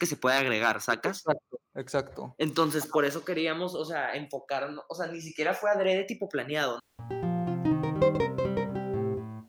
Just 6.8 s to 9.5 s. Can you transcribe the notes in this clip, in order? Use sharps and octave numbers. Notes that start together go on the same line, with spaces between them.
A#2
G4
F3
C3 F4
D#4
D#3
A#4
G3
C5
C5
C3 A#4
C5
G3
A#4
C3
G4
A2
A2